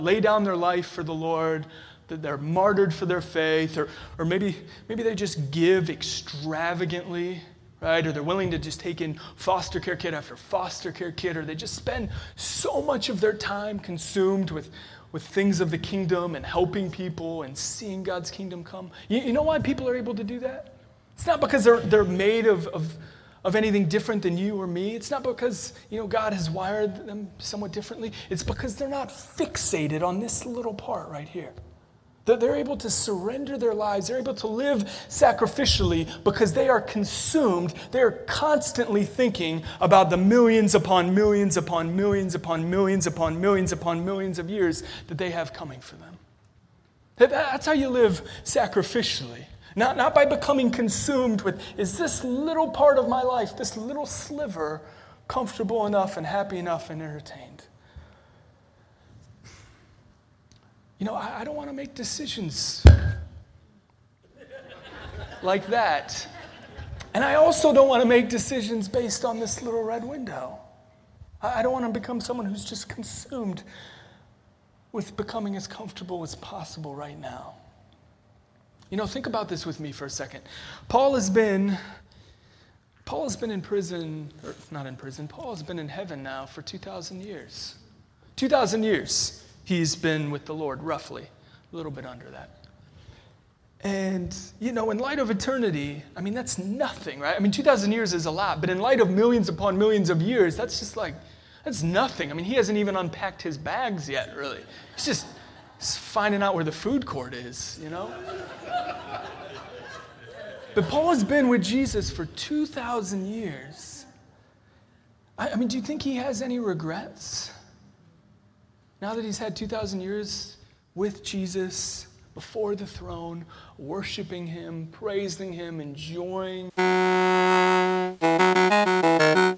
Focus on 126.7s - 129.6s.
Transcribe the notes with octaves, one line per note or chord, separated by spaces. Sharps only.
F#3
E3
F#3
F#3
G#3
F#3
E3
D#3
F#3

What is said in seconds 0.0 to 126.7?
lay down their life for the Lord, that they're martyred for their faith, or, or maybe, maybe they just give extravagantly, right? Or they're willing to just take in foster care kid after foster care kid, or they just spend so much of their time consumed with, with things of the kingdom and helping people and seeing God's kingdom come. You, you know why people are able to do that? It's not because they're, they're made of, of, of anything different than you or me. It's not because you know, God has wired them somewhat differently. It's because they're not fixated on this little part right here. That they're able to surrender their lives, they're able to live sacrificially because they are consumed. They're constantly thinking about the millions upon millions upon millions upon millions upon millions upon millions of years that they have coming for them. That's how you live sacrificially. Not, not by becoming consumed with, is this little part of my life, this little sliver, comfortable enough and happy enough and entertained? You know, I, I don't want to make decisions like that. And I also don't want to make decisions based on this little red window. I don't want to become someone who's just consumed with becoming as comfortable as possible right now. You know, think about this with me for a second. Paul has been Paul has been in prison, or not in prison, Paul has been in heaven now for 2,000 years. 2,000 years he's been with the Lord, roughly, a little bit under that. And, you know, in light of eternity, I mean, that's nothing, right? I mean, 2,000 years is a lot, but in light of millions upon millions of years, that's just like, that's nothing. I mean, he hasn't even unpacked his bags yet, really. He's just finding out where the food court is, you know? But Paul has been with Jesus for 2,000 years. I, I, mean, do you think he has any regrets? Now that he's had 2,000 years with Jesus, before the throne, worshiping him, praising him, enjoying